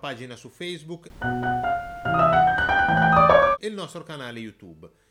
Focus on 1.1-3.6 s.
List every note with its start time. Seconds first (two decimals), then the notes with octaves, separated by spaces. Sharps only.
1.21 B2 F#5 F#6
1.43 F#5 F#6
1.63 F5 F6
2.05 C3 E3 F5 F6
2.14 D#6
2.19 E5 E6
2.33 F#5 F#6
2.47 G6
2.58 F#6
2.69 G5 G6
2.79 F#6
2.88 A2 E3 G5 G6
2.97 F#6
3.02 G5 G6
3.12 D#6
3.16 D5 D6
3.29 C#5 C#6
3.42 D6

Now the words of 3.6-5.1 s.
e il nostro canale YouTube.